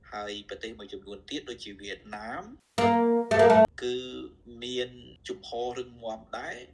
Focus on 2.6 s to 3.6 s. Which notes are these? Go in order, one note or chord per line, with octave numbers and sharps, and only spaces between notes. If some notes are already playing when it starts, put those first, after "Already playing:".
A#3
A3
A#3
A3